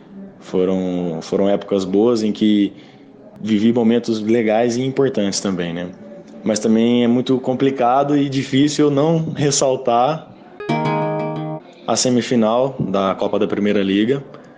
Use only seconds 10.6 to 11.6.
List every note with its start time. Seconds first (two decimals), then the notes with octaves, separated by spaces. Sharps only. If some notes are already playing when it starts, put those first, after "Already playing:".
Already playing: G#4
10.69 D#3 A#3 A#4
10.85 D#3 G#3 G#4
11.02 A#3
11.19 A#3
11.36 D#3